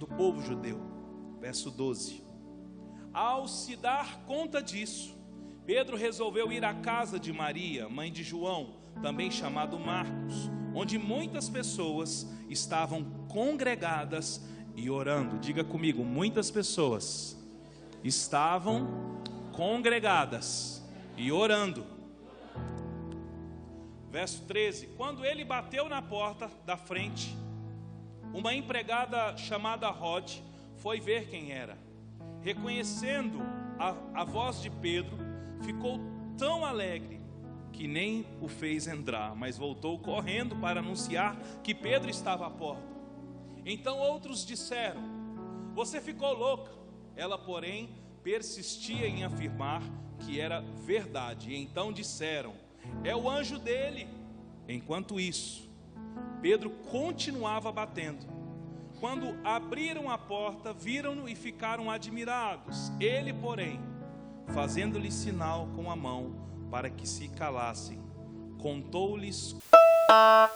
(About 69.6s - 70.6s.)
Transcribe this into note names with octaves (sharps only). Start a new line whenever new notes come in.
E5
A3